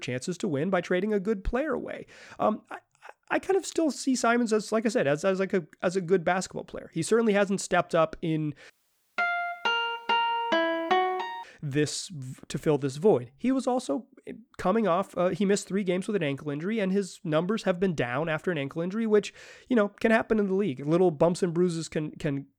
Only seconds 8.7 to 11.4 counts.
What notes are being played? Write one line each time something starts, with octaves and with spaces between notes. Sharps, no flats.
F5
A#4
A#4
E4
F#4
A#5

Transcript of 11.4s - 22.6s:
this to fill this void. He was also eh, coming off. Uh, he missed three games with an ankle injury, and his numbers have been down after an ankle injury, which you know can happen in the league. Little bumps and bruises can can